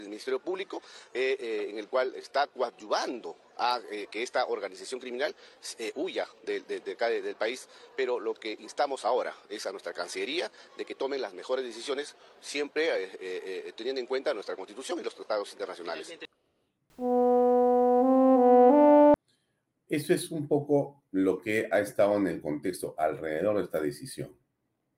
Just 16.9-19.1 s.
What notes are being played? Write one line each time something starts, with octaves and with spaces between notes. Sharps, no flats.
B3
C4
B3
D4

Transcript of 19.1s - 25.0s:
Eso es un poco lo que ha estado en el contexto alrededor de esta decisión.